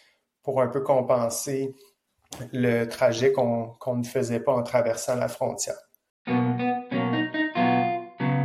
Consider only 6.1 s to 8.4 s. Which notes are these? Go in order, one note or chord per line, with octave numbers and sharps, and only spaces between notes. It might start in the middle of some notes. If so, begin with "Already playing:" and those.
B2 F#3 A#3 B3
B3
B2 F#3 A#3 C#4
D#4
D#4
B2 F#3 B3 F4
C#3 F#3 B3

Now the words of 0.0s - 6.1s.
pour un peu compenser le trajet qu'on ne faisait pas en traversant la frontière.